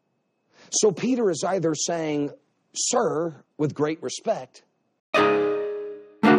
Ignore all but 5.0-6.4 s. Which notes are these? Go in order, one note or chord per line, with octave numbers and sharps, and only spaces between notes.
D#4 G#4 C5 D5 D#5
A3 A#3 C#4 D4 F#4